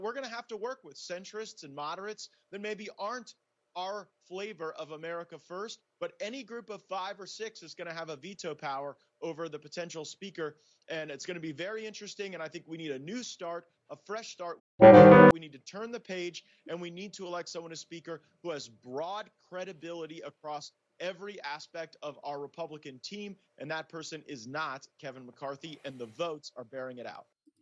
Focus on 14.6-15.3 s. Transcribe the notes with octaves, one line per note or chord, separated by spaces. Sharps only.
A2 G3
G#2
D#3
G#2
B3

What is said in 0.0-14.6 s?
We're going to have to work with centrists and moderates that maybe aren't our flavor of America first, but any group of five or six is going to have a veto power over the potential speaker. And it's going to be very interesting. And I think we need a new start, a fresh start.